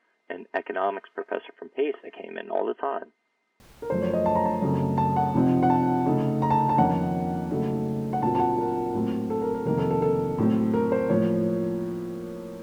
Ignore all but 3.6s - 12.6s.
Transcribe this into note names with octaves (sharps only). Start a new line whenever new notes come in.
A#4
F#2 F3 A3 C5
C#5
D#5
A5
A#5
A5
F#2 C#3 A3 C4
A5
F#5
C3 F3 C4 D#4
F#5
A5
C#3 A3 D#4
A#5
A5
A5
F2 D#3 A#3 C#4 F#5
C#3 F#3 A3 D#4
F#5
A#2 F#3 C4 F4 A5
A5
F#5
A#4
A2 F#3 C4
A4
A#4
A#4
F2 C3 D#3 A#3 A#4
A4
A4
A4
A2 F#3 C4
A#4
C5
A2 F3 A#3 C#5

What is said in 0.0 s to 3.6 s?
an economics professor from Pace that came in all the time.